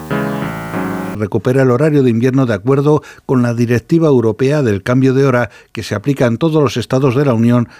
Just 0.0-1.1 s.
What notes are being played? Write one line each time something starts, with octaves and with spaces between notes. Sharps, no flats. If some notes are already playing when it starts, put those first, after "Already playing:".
Already playing: D#2
C#3 E3 G#3
A1
G#2 F#3 C#4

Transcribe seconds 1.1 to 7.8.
recupera el horario de invierno de acuerdo con la Directiva Europea del Cambio de Hora que se aplica en todos los estados de la Unión